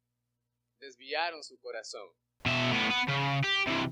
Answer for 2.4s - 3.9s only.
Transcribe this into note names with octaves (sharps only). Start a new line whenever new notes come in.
B2 E5
A2 B3
B3
C#3
G4
C3 E3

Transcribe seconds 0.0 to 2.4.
desviaron su corazón